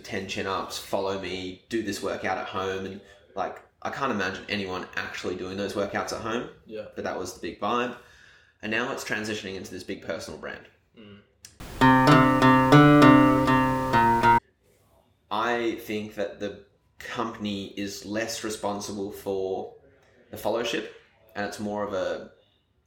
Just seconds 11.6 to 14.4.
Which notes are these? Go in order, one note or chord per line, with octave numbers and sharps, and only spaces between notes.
C3
D3
C3
C3
D3
C3
C3
A#2
A#2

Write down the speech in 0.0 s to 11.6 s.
10 chin ups, follow me, do this workout at home. And like, I can't imagine anyone actually doing those workouts at home, Yeah. but that was the big vibe. And now it's transitioning into this big personal brand.